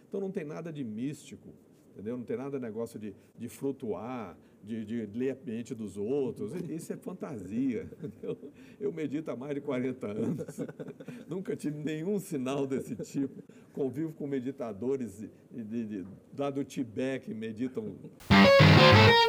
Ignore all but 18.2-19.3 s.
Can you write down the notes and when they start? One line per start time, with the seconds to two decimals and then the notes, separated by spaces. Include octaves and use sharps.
18.31 G2
18.45 C#5
18.60 G2 D#3
18.77 F#4 C5
18.92 G#2 A4
19.08 A#4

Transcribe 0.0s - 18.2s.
Então não tem nada de místico, entendeu? Não tem nada de negócio de, de flutuar, de, de ler a mente dos outros. Isso é fantasia. Entendeu? Eu medito há mais de 40 anos. Nunca tive nenhum sinal desse tipo. Convivo com meditadores de, de, lá do Tibete que meditam